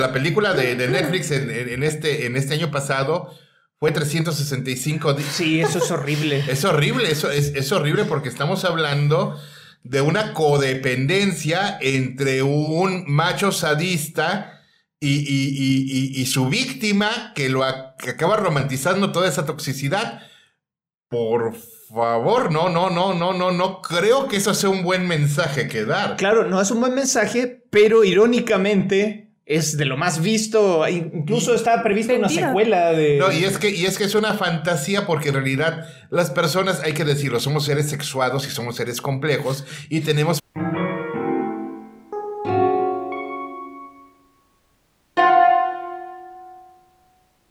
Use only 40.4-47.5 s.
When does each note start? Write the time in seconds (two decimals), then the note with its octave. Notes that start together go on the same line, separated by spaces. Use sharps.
40.56 D#3 F3 E4
40.73 F#3 A#4 B4 D5 C#6
40.88 A#4
41.14 A3 C4 E4 F#4
42.12 G#4
42.45 C#4 F4 F#4
43.12 C#6
45.17 F4 F5 F#5